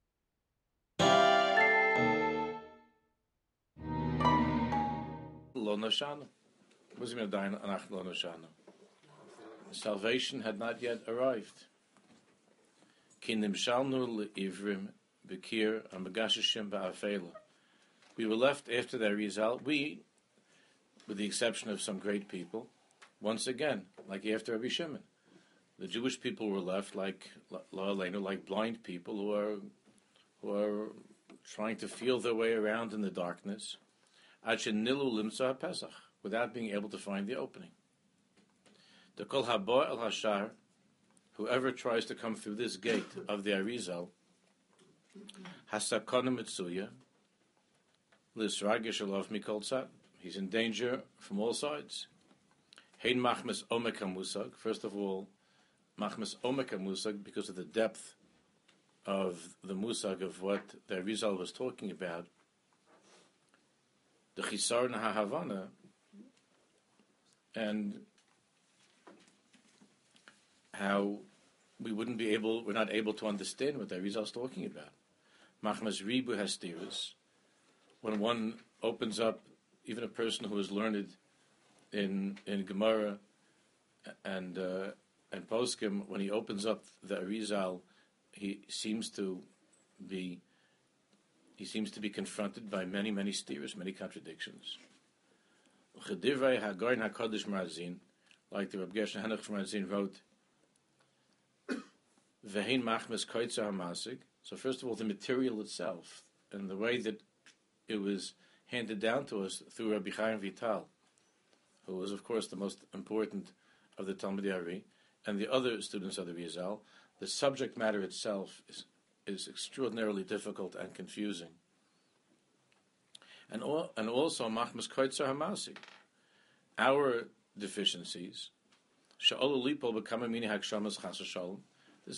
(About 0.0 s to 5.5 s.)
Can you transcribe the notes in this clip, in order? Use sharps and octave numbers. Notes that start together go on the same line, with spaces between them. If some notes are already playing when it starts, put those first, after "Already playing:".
G3 C4 C#4 E4 D5 F5
A4 A6 C7
D#2
D#2 B2 D#4
D5 B5
C#4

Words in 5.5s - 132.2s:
lo nashana. What does it mean adain anach lo nashana? Salvation had not yet arrived. Kinim shalnu ivrim bekir amagashishim ba'afela. We were left after that result. We, with the exception of some great people, once again, like after Rabbi Shimon. The Jewish people were left like like blind people who are who are trying to feel their way around in the darkness, without being able to find the opening. The kol haba el hashar, whoever tries to come through this gate of the Arizal, hasakona mitzuya, lisragish alav mikol. He's in danger from all sides. Hein machmes omek. First of all, machmes omek musag because of the depth of the musag of what the Rizal was talking about. The chisar nahavana and how we wouldn't be able, we're not able to understand what the Rizal is talking about. Machmes ribu hastiris. When one opens up even a person who is learned in in Gemara and uh, and Poskim, when he opens up the Arizal, he seems to be he seems to be confronted by many many steers, many contradictions. Like the Rabbi Gershon Henoch Marazin wrote, Vehin Machmes Koitzer Hamasig. So first of all, the material itself and the way that it was handed down to us through Rabbi Chaim Vital, who was, of course, the most important of the Talmud Ari, and the other students of the Rizal, the subject matter itself is, is extraordinarily difficult and confusing. And, all, and also, Machmas Koitzer Hamasi, our deficiencies, Sha'olu Lipo become a mini. This